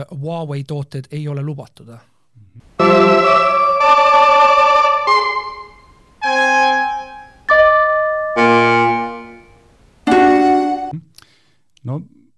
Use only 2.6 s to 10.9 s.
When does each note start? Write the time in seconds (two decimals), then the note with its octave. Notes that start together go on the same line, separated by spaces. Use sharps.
2.80 F3 G3 C5 E5 F5 A5 D6
3.23 C#5 D6
3.80 D5 A5
5.07 G#4 C6
6.23 C4 G5 G#5
7.49 D#5 D6 A6
8.37 A#2
10.07 D4 F#4 F#5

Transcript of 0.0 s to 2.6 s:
Huawei tooted ei ole lubatud mm.